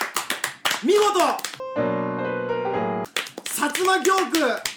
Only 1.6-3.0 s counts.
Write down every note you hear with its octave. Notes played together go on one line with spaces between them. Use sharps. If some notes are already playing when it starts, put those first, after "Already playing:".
Already playing: C5
B2 F#3 A#3 D4
C5
B4
A#4
G4
A2 F#3 A#3 G#4